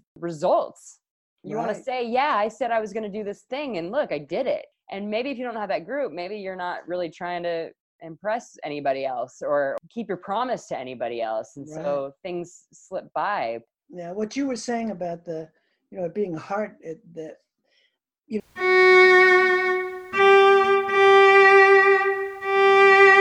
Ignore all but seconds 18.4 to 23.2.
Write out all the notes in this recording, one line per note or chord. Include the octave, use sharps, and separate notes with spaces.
F#4
G4
G4
G4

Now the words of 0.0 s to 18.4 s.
results you right. want to say yeah i said i was going to do this thing and look i did it and maybe if you don't have that group maybe you're not really trying to impress anybody else or keep your promise to anybody else and right. so things slip by yeah what you were saying about the you know being hard it, that you